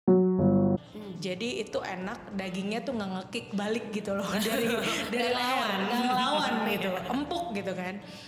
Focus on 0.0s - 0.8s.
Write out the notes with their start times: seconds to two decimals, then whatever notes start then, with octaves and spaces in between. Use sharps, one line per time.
0.08 F#3
0.39 G1